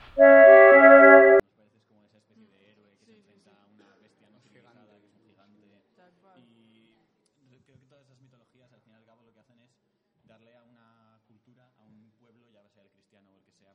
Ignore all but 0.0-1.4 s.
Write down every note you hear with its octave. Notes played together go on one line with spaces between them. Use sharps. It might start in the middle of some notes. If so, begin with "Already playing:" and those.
C#4 C#5 E5
G4
C#4
G4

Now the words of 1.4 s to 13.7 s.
Nos parece es como esa especie de héroe que Sí, se sí, enfrenta sí. a una bestia no civilizada, que es un gigante. Y creo que todas esas mitologías al fin y al cabo lo que hacen es darle a una cultura, a un pueblo, ya sea el cristiano o el que sea,